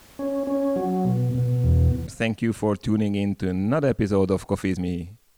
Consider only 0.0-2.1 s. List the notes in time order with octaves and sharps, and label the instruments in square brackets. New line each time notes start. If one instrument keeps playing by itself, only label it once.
[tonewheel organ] C#4
C#4
F#3
B2
B2
E2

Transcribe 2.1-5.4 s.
Thank you for tuning in to another episode of Coffee is Me